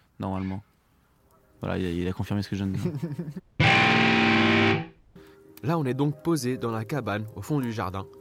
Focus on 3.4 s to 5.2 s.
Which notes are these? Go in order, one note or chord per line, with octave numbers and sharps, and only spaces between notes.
E3 G4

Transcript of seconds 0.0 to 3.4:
Normalement. Voilà, il a, il a confirmé ce que je viens de dire.